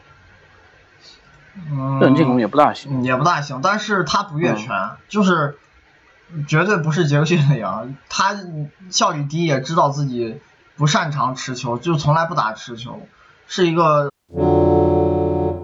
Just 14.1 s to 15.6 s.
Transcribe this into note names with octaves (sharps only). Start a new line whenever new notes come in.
F2 D3 F#3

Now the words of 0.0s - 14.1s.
嗯，个人进攻也不大行，也不大行，但是他不越权，就是绝对不是杰克逊那样，他效率低，也知道自己不擅长持球，就从来不打持球，是一个。